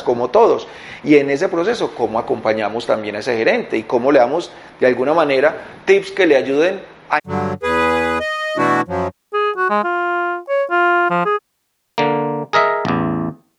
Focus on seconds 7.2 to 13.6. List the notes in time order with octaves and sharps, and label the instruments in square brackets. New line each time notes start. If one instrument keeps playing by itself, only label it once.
[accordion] G2 D3 F#3
E2 G#4 B4
D#5
B2 E3 A3 D4 E4 F#4
F#2 F3 F#3
[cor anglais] G#4
F#4
G#3
F4
C#5
F4
F3
G#4
[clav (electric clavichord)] D3 A#3
G#4 A#4 D#5 E5
A1 E2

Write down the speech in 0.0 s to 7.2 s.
como todos. Y en ese proceso, ¿cómo acompañamos también a ese gerente? Y cómo le damos, de alguna manera, tips que le ayuden a